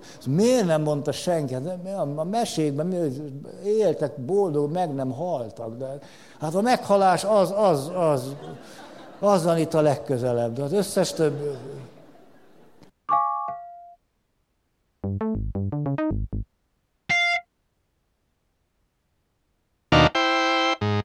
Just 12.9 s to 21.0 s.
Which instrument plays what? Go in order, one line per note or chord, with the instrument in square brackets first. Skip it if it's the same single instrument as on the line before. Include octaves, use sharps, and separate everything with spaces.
[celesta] F5 G#5 C#6 D6
F5
[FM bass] G2
A3
G#1
G2
D3
C#3
D#4
G#1
G#1
[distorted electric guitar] F5
[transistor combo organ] D#2 B2 D#3 D4 F#4 F5
E4 C5 G5
G#2